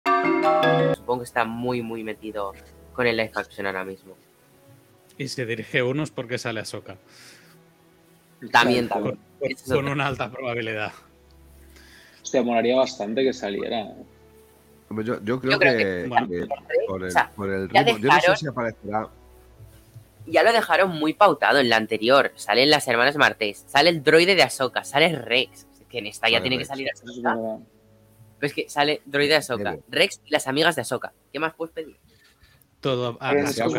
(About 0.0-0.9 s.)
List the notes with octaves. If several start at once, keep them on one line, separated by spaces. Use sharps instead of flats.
C#4 F#4 F5 D6 G6 A6
F3 C#4 E4 F#4
D#5 G5 C#6 E6
D#3 C4 F4 B4 F5 G#6
B4 C#5